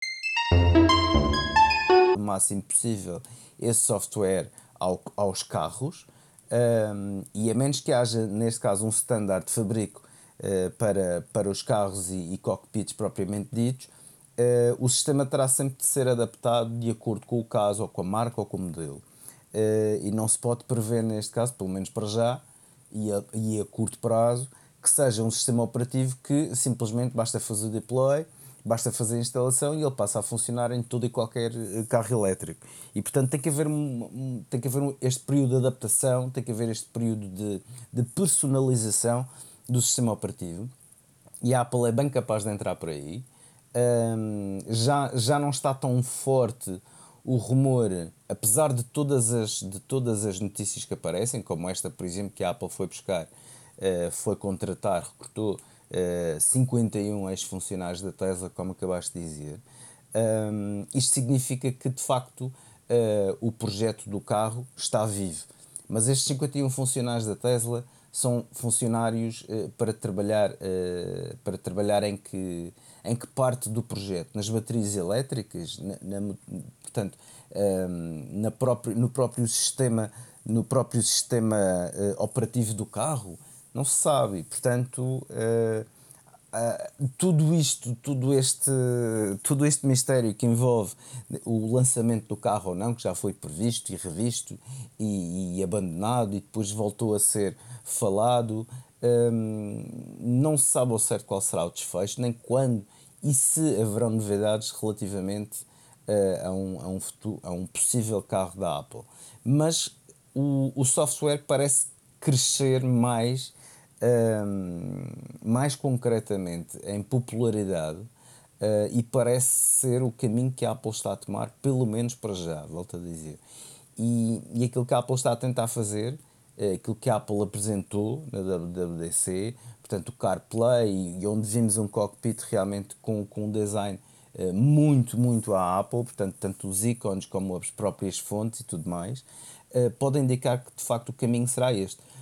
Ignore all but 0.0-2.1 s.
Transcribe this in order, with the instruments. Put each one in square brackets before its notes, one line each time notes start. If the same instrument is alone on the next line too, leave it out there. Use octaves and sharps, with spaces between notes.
[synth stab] C7
E7
A#5
F2
E4
C6
D2
G#6
A5
D#7
F#4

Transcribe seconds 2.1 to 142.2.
o máximo possível esse software ao, aos carros, um, e a menos que haja, neste caso, um standard de fabrico uh, para, para os carros e, e cockpits propriamente ditos, uh, o sistema terá sempre de ser adaptado de acordo com o caso, ou com a marca, ou com o modelo. Uh, e não se pode prever, neste caso, pelo menos para já, e a, e a curto prazo, que seja um sistema operativo que simplesmente basta fazer o deploy, basta fazer a instalação e ele passa a funcionar em todo e qualquer eh, carro elétrico. E portanto tem que haver, tem que haver este período de adaptação, tem que haver este período de, de personalização do sistema operativo. E a Apple é bem capaz de entrar por aí. Um, já, já não está tão forte o rumor, apesar de todas, as, de todas as notícias que aparecem, como esta, por exemplo, que a Apple foi buscar, foi contratar, recrutou 51 eh, ex-funcionários da Tesla, como acabaste de dizer. Um, isto significa que, de facto, uh, o projeto do carro está vivo. Mas estes 51 funcionários da Tesla são funcionários para trabalhar, para trabalhar em, que, em que parte do projeto? Nas baterias elétricas? Na, na portanto, na próprio, no próprio sistema, no próprio sistema operativo do carro? Não se sabe. Portanto, uh, uh, tudo isto, tudo este, tudo este mistério que envolve o lançamento do carro ou não, que já foi previsto e revisto e, e abandonado e depois voltou a ser falado, um, ehm, não se sabe ao certo qual será o desfecho, nem quando e se haverão novidades relativamente uh, a, um, a, um futuro, a um possível carro da Apple. Mas o, o software parece crescer mais um, mais concretamente em popularidade uh, e parece ser o caminho que a Apple está a tomar, pelo menos para já, volto a dizer. E, e aquilo que a Apple está a tentar fazer, uh, aquilo que a Apple apresentou na WWDC, portanto o CarPlay, e onde vimos um cockpit realmente com, com um design uh, muito, muito à Apple, portanto tanto os ícones como as próprias fontes e tudo mais, uh, pode indicar que de facto o caminho será este